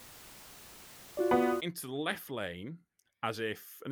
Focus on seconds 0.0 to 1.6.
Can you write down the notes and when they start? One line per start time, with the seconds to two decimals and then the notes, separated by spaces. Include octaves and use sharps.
1.17 F4 F#4 D5
1.31 B3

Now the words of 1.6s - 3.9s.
into the left lane as if, and